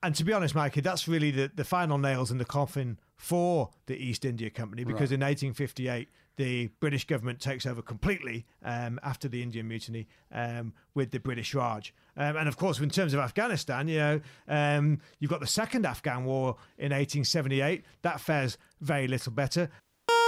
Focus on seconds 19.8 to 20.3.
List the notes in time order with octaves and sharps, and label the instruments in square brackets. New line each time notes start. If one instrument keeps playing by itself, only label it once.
[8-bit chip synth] A#4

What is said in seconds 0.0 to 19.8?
And to be honest, Mikey, that's really the, the final nails in the coffin for the East India Company because right. in 1858 the British government takes over completely um, after the Indian Mutiny um, with the British Raj. Um, and of course, in terms of Afghanistan, you know, um, you've got the second Afghan war in 1878. That fares very little better.